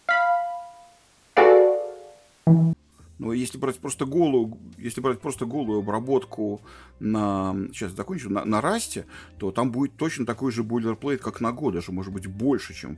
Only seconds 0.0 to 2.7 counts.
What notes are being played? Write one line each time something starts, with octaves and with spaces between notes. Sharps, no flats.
F5 B5
F#4 G#4 A4 B4 D5 F5
E3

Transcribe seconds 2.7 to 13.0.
Но если брать просто голую, если брать просто голую обработку на, сейчас закончу, на, на расте, то там будет точно такой же бойлерплейт, как на Go, даже может быть больше, чем